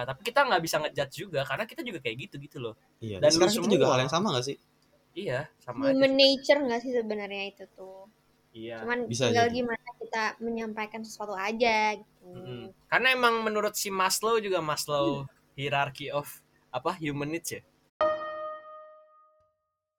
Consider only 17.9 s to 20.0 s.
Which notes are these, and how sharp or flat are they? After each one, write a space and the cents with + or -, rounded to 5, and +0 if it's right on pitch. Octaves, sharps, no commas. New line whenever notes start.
D#5 -10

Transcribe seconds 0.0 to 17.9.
Tapi kita nggak bisa ngejudge juga karena kita juga kayak gitu gitu loh. Iya. Dan lu kita juga semua. hal yang sama gak sih? Iya, sama aja. Human nature nggak sih sebenarnya itu tuh. Iya. Cuman Bisa tinggal jadi. gimana kita menyampaikan sesuatu aja gitu. Mm-mm. Karena emang menurut si Maslow juga Maslow hierarchy of apa human needs ya.